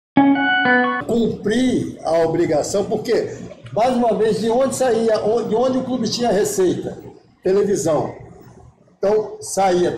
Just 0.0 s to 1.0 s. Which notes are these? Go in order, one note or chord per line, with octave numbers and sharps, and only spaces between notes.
C#4
F#5
B3
C#6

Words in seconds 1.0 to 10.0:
cumpri a obrigação, porque, mais uma vez, de onde saía, de onde o clube tinha receita? Televisão. Então, saía